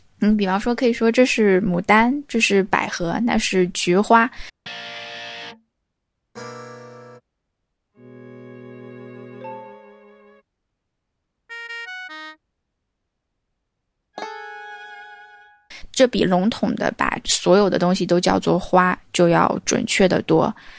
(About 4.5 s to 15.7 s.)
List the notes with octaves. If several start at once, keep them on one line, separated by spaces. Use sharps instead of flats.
A#3 D4
B2 A#3 D4 E4
B2 G#3 C#5
C5 A5
A#4
A#4
F#5
D#4
G#4 A4 F#5 G#5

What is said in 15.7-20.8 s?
这比笼统的把所有的东西都叫做花就要准确的多。